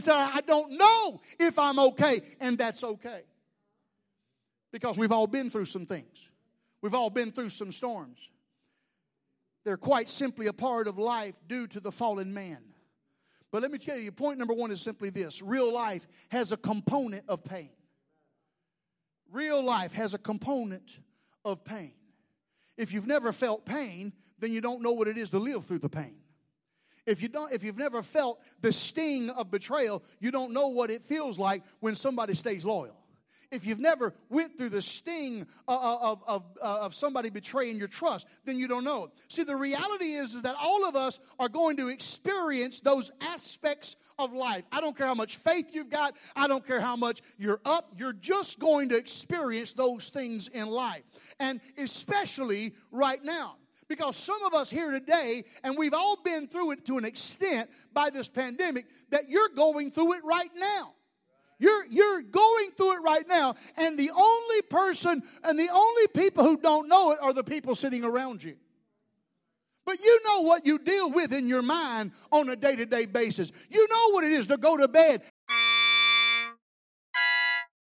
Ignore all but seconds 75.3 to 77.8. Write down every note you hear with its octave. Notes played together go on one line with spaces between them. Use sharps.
A#3 C6 D6
F5 G#5 B5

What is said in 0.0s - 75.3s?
said, I don't know if I'm okay. And that's okay. Because we've all been through some things, we've all been through some storms. They're quite simply a part of life due to the fallen man. But let me tell you, point number one is simply this real life has a component of pain. Real life has a component of pain. If you've never felt pain, then you don't know what it is to live through the pain. If you don't if you've never felt the sting of betrayal, you don't know what it feels like when somebody stays loyal. If you've never went through the sting of, of, uh, of somebody betraying your trust, then you don't know. See, the reality is, is that all of us are going to experience those aspects of life. I don't care how much faith you've got. I don't care how much you're up. You're just going to experience those things in life. And especially right now because some of us here today, and we've all been through it to an extent by this pandemic, that you're going through it right now. You're, you're going through it right now, and the only person and the only people who don't know it are the people sitting around you. But you know what you deal with in your mind on a day to day basis. You know what it is to go to bed